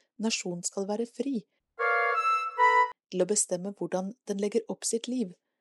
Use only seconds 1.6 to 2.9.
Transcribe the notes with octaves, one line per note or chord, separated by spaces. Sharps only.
A#4 B4 C#5 D5 F5
E6
A4 B4 A#5 B5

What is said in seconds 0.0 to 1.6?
nasjon skal være fri